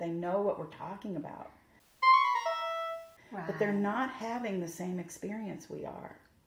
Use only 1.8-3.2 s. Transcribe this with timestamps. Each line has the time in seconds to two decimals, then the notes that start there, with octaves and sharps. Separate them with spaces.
2.03 C6
2.13 C#6
2.24 B5
2.35 A#5
2.46 E5